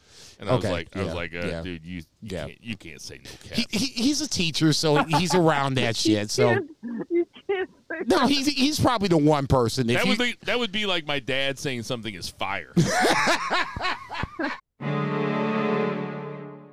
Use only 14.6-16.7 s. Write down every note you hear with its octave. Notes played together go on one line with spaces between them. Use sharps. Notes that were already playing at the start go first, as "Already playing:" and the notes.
D3 F#3 G#3 A3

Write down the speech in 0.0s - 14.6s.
and I was Okay, like, I was like, uh, yeah. dude, you, you Yeah. can't, you can't say no cap. He, he he's a teacher, so he's around that shit. So You can't say no, he's he's probably the one person. If that you, would be that would be like my dad saying something is fire.